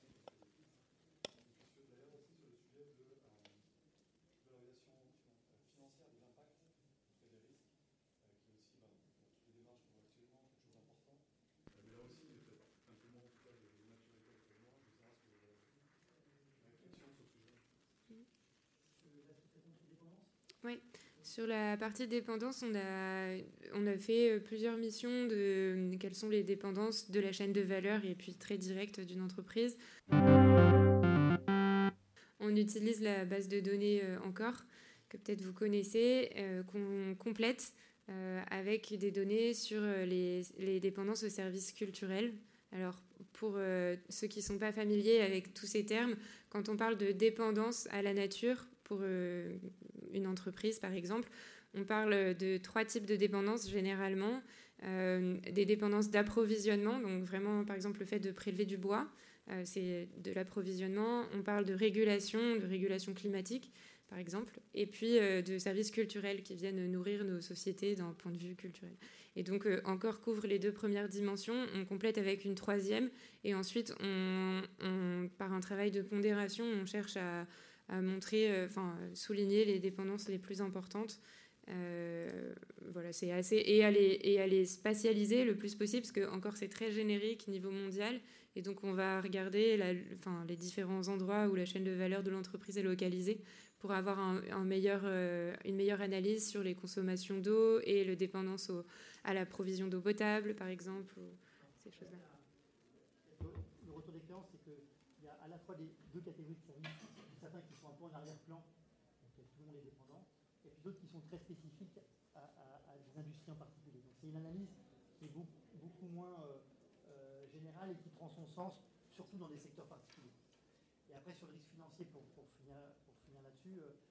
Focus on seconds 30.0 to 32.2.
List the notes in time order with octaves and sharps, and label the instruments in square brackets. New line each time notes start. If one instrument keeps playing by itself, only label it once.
[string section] G2 G3 C4 [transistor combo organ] D3
[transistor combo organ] D3
F3
F3
D3
F3
G3